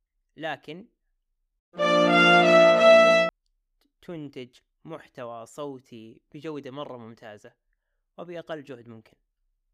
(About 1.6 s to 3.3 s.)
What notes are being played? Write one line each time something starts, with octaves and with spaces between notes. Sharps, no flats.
F3 A#3 D4 D5
F5
E5
E5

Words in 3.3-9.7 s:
تنتج محتوى صوتي بجودة مرة ممتازة وبأقل جهد ممكن.